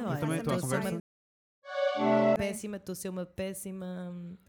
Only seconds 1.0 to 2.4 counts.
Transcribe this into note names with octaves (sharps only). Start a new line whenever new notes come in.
C#5 D5 F#5
C3 A3 D4 E5